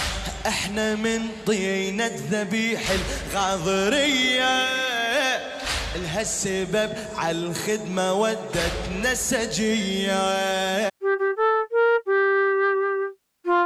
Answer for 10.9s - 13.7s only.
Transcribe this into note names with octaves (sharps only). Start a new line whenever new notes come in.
G4
G4
A4
A#4
G4
F4